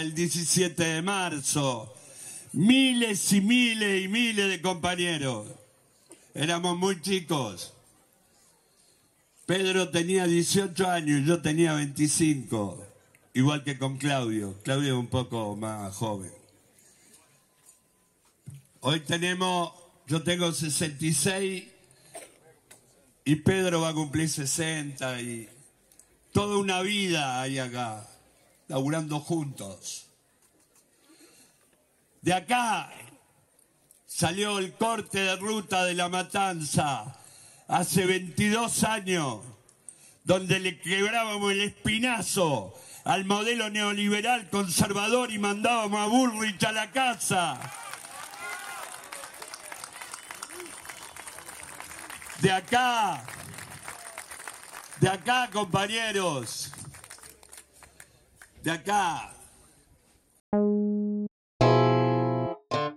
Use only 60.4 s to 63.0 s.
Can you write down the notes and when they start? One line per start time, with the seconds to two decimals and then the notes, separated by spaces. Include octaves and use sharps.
60.53 G#3
61.61 B2 F3 E4 G#4
62.71 D3 F4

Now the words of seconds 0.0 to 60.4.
del 17 de marzo. Miles y miles y miles de compañeros. Éramos muy chicos. Pedro tenía 18 años y yo tenía 25. Igual que con Claudio. Claudio es un poco más joven. Hoy tenemos, yo tengo 66 y Pedro va a cumplir 60 y toda una vida hay acá, laburando juntos. De acá salió el corte de ruta de la matanza. Hace 22 años, donde le quebrábamos el espinazo al modelo neoliberal conservador y mandábamos a Bullrich a la casa. De acá, de acá, compañeros, de acá,